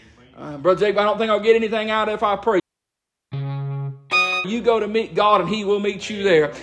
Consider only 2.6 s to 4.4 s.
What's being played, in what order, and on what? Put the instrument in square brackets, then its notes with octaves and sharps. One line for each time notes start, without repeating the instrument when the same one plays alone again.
[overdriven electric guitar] C#3
[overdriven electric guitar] F#4 C#5 [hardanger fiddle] D#6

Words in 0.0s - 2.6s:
Uh, Brother Jacob, I don't think I'll get anything out of if I pray.